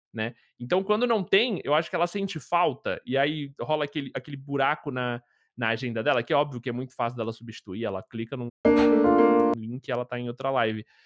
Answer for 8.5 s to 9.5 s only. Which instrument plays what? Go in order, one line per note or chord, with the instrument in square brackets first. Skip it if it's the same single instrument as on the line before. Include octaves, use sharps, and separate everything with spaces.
[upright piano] A#3 [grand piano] D4
[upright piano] A3
[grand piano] F4
[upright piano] A#3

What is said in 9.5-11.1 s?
link e ela tá em outra live.